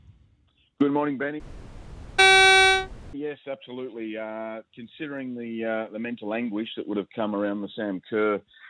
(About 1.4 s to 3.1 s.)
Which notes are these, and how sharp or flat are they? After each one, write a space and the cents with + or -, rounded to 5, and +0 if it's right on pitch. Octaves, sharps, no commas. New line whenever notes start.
G4 -45